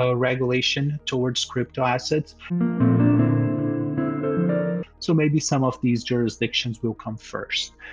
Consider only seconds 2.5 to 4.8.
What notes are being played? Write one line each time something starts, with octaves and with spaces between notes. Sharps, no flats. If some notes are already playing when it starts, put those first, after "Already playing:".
Already playing: F3
A#3
A#2 A3 C4
A#3 D4
D3 C4 E4
D3
D3 C4 E4
A4 C5
F3
A#4 D5